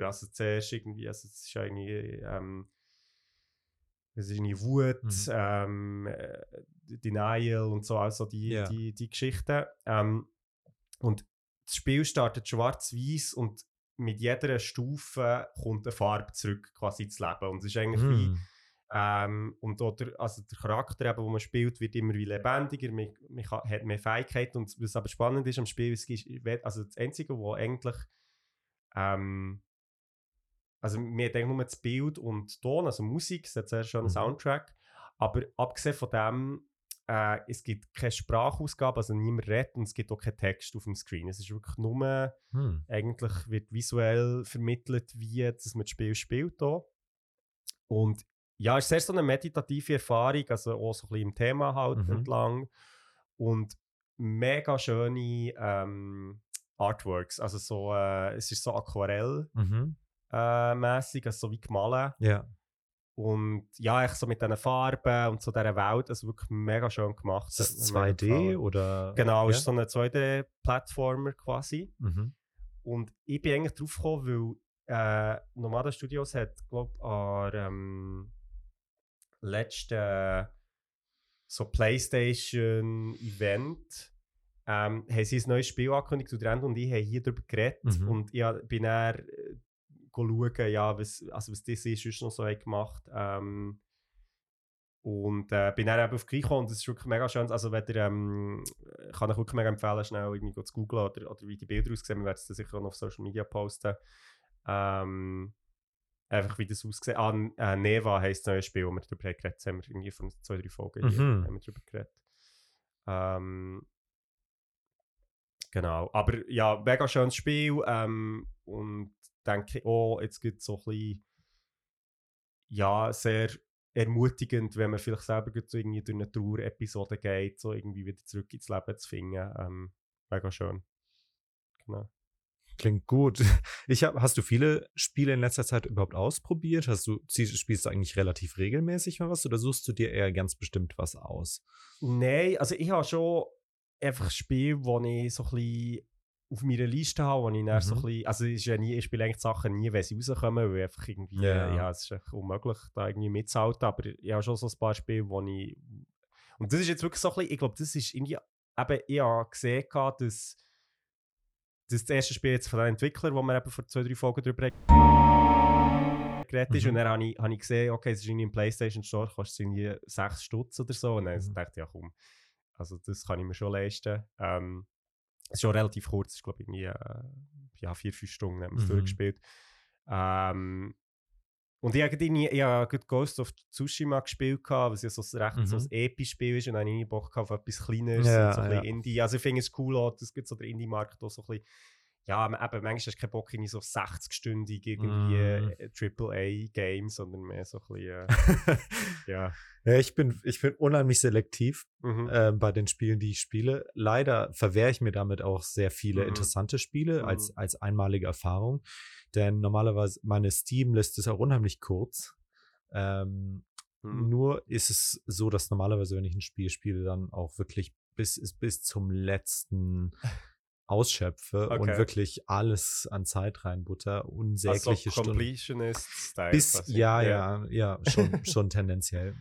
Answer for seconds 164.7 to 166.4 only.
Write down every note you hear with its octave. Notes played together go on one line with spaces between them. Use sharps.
D2 D3 A#3 C#4 A#5